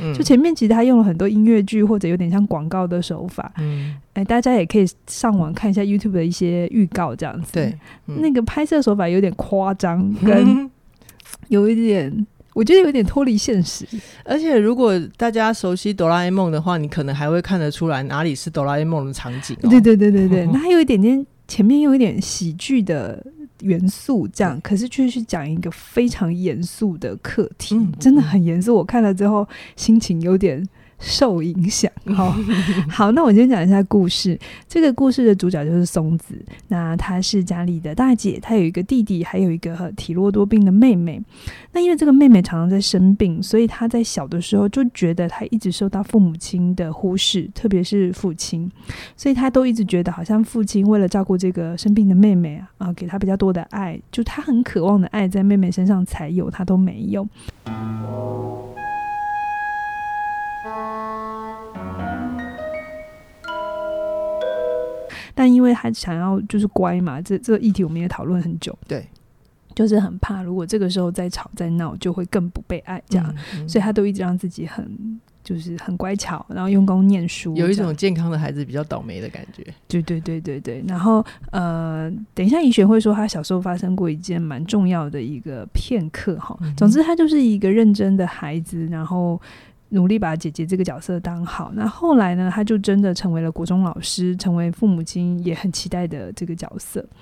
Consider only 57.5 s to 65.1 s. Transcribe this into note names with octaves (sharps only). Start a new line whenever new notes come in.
A2
D#2 G#2 B2
G#5
A3
F#2
D#2
B3
A#6
D#5
C#7
G#3 E4 E5 B5 F6
B4 C5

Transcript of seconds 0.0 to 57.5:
就前面其实他用了很多音乐剧或者有点像广告的手法，嗯，哎，大家也可以上网看一下 YouTube 的一些预告，这样子。对，嗯、那个拍摄手法有点夸张，跟有一点，我觉得有点脱离现实。而且如果大家熟悉哆啦 A 梦的话，你可能还会看得出来哪里是哆啦 A 梦的场景，哦。对对对对对，那还有一点点前面有一点喜剧的。元素这样，可是却是讲一个非常严肃的课题，嗯、真的很严肃。我看了之后，心情有点。受影响， 好，好，那我先讲一下故事。这个故事的主角就是松子，那她是家里的大姐，她有一个弟弟，还有一个体弱多病的妹妹。那因为这个妹妹常常在生病，所以她在小的时候就觉得她一直受到父母亲的忽视，特别是父亲，所以她都一直觉得好像父亲为了照顾这个生病的妹妹啊，啊，给她比较多的爱，就她很渴望的爱在妹妹身上才有，她都没有。